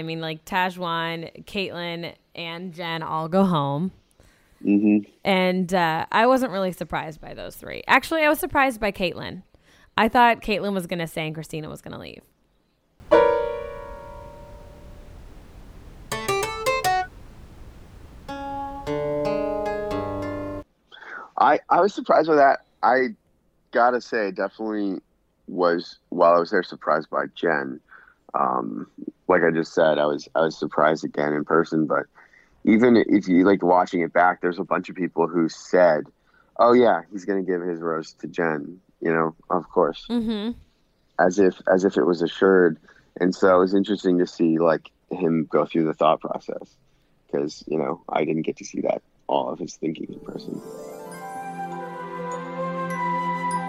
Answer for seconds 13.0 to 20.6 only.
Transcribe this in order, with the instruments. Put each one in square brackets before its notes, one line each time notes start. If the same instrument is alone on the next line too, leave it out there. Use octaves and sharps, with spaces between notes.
[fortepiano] A#4 B4 C#5 D5 B5
[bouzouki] A3
G4
A4
C5
F#4
[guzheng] C#4
D3
G#3
G#4
G2
F4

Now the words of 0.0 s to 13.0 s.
I mean, like Tahzjuan, Caitlin, and Jen all go home. hmm And uh, I wasn't really surprised by those three. Actually, I was surprised by Caitlin. I thought Caitlin was going to stay and Kristina was going to leave.